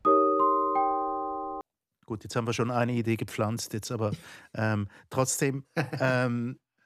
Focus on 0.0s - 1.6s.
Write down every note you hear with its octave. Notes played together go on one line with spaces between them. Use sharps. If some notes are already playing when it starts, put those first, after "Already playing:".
D#4 G4 A#4 C#5 D#6
C6
G5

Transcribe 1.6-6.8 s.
Gut, jetzt haben wir schon eine Idee gepflanzt, jetzt aber ähm, trotzdem. Ähm,